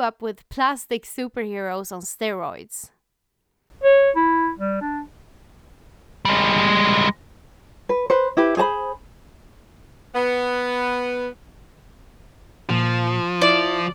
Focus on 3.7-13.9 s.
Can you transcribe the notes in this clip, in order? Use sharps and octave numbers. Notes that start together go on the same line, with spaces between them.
C#5
E4
G3
D4
G3 G#3
B4
B4 C5
E4 G4 B4
G#4 C5 A5 B5
B3
A#2 F3
E4 D5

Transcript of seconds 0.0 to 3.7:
up with plastic superheroes on steroids.